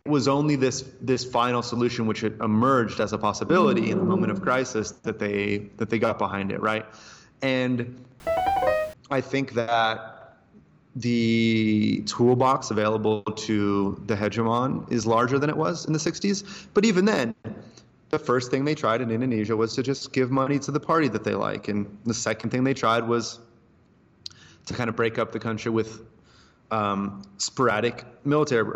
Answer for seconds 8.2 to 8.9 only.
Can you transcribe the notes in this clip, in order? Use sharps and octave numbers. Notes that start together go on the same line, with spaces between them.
E5
F#5
G5
F#5
C5
D#5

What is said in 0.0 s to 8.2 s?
was only this this final solution which had emerged as a possibility in the moment of crisis that they that they got behind it. Right? And